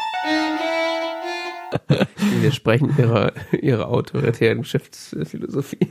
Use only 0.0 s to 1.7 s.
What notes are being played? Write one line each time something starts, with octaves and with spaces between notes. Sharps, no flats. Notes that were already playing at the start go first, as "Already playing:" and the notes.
Already playing: A5 A#5
F#5
D#4
F5
E4
F4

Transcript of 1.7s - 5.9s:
die widersprechen ihrer, ihrer autoritären Geschäftsphilosophie.